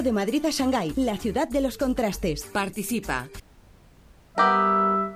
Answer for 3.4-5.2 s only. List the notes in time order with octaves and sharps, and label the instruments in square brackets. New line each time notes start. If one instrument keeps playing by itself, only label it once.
[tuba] G3 [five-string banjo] B3 G4 A#4 [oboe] E5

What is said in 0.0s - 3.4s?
de Madrid a Shanghái, la ciudad de los contrastes. Participa.